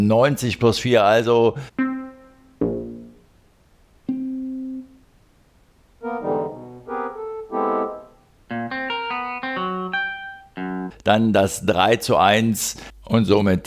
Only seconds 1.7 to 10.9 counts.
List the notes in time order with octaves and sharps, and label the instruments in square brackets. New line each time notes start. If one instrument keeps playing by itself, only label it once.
[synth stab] C4
A#1
[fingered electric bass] C4
[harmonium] A#3 B3 A#4
E2 G#2 D3 E3 G3 D#4
B2
B3 C4 G4 G#4 A#4 B4
A4
G#3 B3 C4 E4 G4 A4
[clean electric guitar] A#2
C4
A#4
B3
C4
F#3
G5
F#2